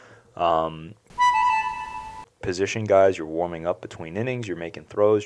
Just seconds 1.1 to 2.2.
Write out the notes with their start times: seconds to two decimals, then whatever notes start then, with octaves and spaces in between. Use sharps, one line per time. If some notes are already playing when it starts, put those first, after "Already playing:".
1.19 B5
1.33 A5
1.43 B5
1.49 A5